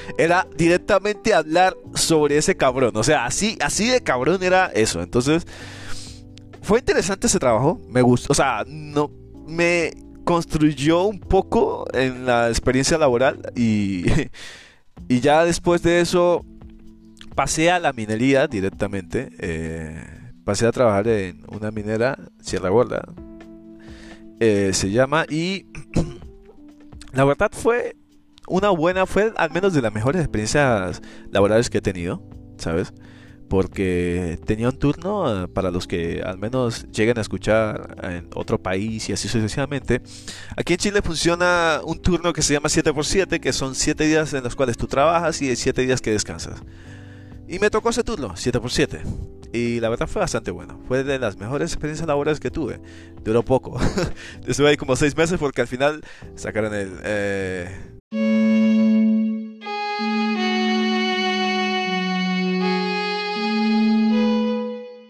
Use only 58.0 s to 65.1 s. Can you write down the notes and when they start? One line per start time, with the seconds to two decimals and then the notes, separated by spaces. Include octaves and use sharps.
58.13 A3 C#5
59.63 G#4
60.00 A3
60.37 A3 F#4
61.13 G#3
61.86 F#3
62.62 G#4
63.36 A3
64.10 B4